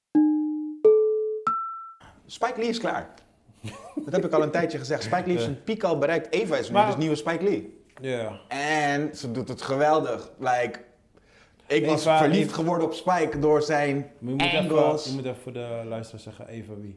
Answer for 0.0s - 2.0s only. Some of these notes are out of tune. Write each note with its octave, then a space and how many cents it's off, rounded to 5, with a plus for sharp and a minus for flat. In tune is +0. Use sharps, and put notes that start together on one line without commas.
D#4 -40
A4 -30
E6 +25